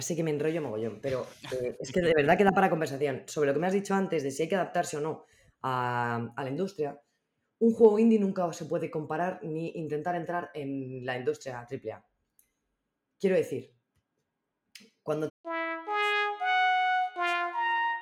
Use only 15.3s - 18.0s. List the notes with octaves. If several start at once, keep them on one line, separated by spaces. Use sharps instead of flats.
E4
G#4
F#5
F4
A#5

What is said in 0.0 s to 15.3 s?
sé que me enrollo mogollón, pero eh, es que de verdad queda para conversación. Sobre lo que me has dicho antes de si hay que adaptarse o no a, a la industria, un juego indie nunca se puede comparar ni intentar entrar en la industria AAA. Quiero decir, cuando